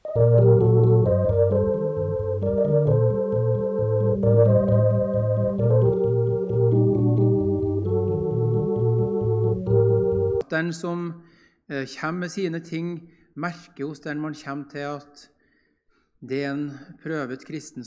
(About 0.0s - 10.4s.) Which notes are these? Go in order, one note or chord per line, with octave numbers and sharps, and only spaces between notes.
D#5
A#2 A#4 D5
F#3 G4 A#4
A#2 F#4 A4
F#3 F#4 A4
G2 C5 D#5
G2 A#4 D5
G3 A4 C5
D#3
G2
G2
G3 A#4 D5
D#5
D3 A#4 D5
A#2 A4 C5
G3
A#2
G3
A2
G3
A2 A#4 D5
G3 C5 D#5
A2 C5 D#5
G3
A2
G3
A#2 A#4 D5
A4 C5
F#3 G4 A#4
G4 A#4
A#2
F#3
A#2 G4 A#4
G3 D#4 G4
A#2 D4 F#4
G3 D#4 G4
G2
G2
F#3 F#4 A4
D#3
A#2
G3
A#2
G3
A2
F#3
A2 G4 A#4
F#3
G2